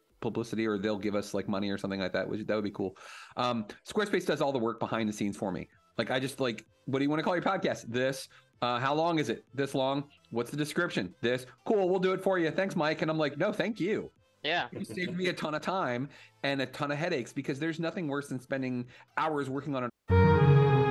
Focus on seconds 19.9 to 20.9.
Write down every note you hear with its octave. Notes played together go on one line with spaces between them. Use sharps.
F#2 A#4
D#3
C#3 G#4
C#3
C3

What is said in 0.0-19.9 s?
publicity or they'll give us like money or something like that, which that would be cool. Um, Squarespace does all the work behind the scenes for me. Like I just like, what do you want to call your podcast? This. Uh, how long is it? This long? What's the description? This. Cool. We'll do it for you. Thanks, Mike. And I'm like, no, thank you. Yeah. You saved me a ton of time and a ton of headaches because there's nothing worse than spending hours working on an